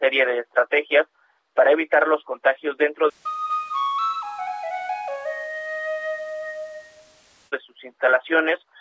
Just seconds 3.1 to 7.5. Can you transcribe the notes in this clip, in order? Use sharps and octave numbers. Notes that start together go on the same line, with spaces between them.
D#6
D#6
C#6
E6
G#5
F#5
G#5
E5
F#5
G#5
C#5
D#5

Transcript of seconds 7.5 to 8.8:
de sus instalaciones,